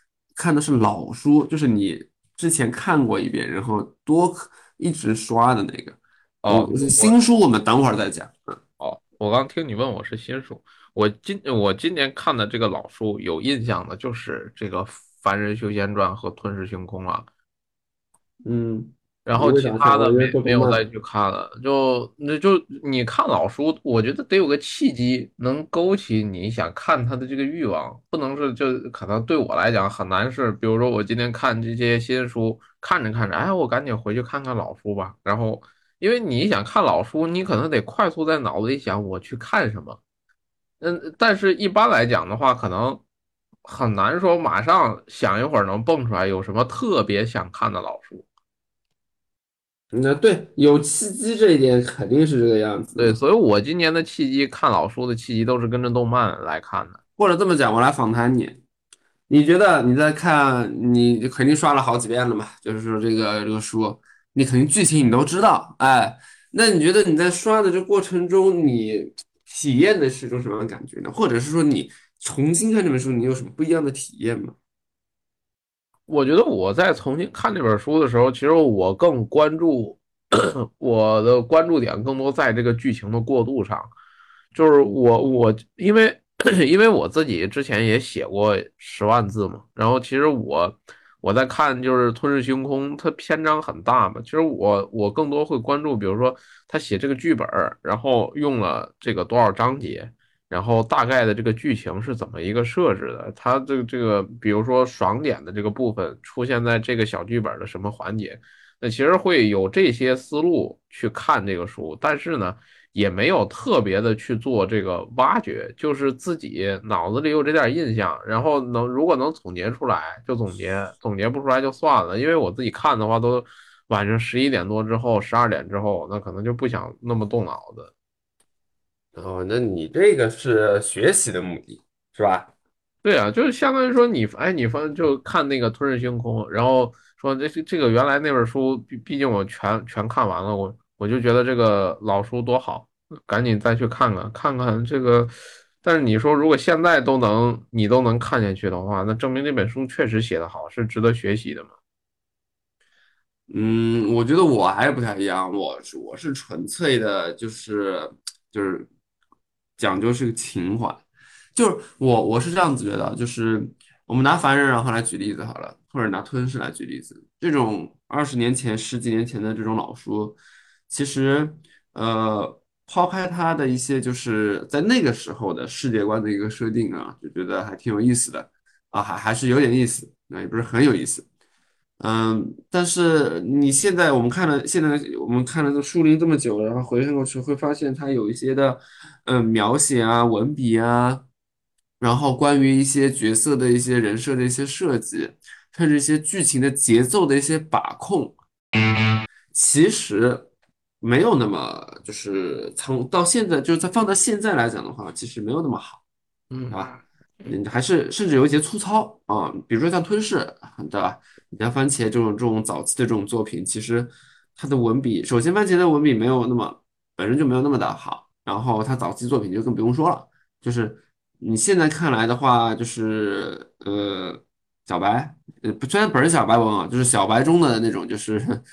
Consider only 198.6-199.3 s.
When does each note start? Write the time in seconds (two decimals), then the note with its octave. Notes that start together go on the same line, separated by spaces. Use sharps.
198.75 A2
198.97 A2